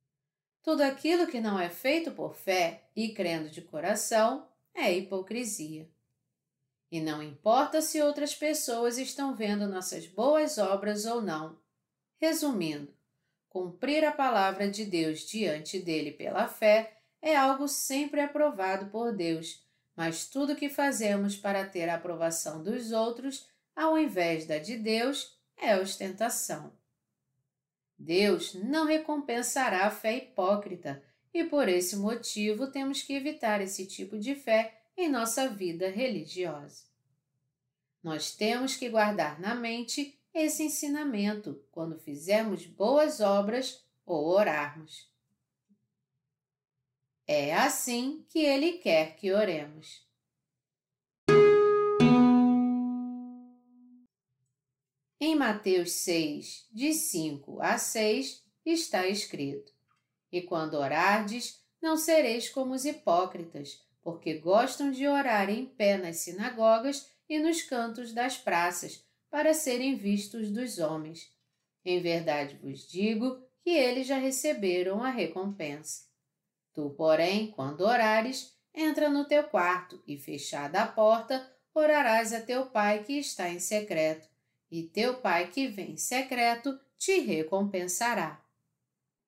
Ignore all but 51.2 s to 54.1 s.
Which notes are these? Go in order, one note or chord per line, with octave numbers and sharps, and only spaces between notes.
G#4
B3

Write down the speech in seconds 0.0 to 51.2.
Tudo aquilo que não é feito por fé e crendo de coração é hipocrisia. E não importa se outras pessoas estão vendo nossas boas obras ou não. Resumindo, cumprir a palavra de Deus diante dele pela fé é algo sempre aprovado por Deus, mas tudo que fazemos para ter a aprovação dos outros, ao invés da de Deus, é ostentação. Deus não recompensará a fé hipócrita e por esse motivo temos que evitar esse tipo de fé em nossa vida religiosa. Nós temos que guardar na mente esse ensinamento quando fizermos boas obras ou orarmos. É assim que Ele quer que oremos.